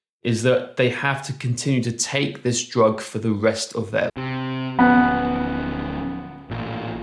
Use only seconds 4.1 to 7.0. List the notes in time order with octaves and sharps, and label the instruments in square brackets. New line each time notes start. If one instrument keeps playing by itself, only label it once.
[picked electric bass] C3
[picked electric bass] D1 F3 C#4 [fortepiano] B3
[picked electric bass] A1 A#2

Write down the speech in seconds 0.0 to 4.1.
is that they have to continue to take this drug for the rest of their